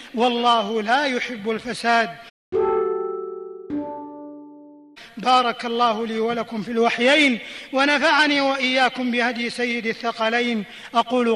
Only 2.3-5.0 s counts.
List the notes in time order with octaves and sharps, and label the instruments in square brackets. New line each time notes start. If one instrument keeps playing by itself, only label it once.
[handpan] F#4 G4 A4
D4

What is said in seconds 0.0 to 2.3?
والله لا يحب الفساد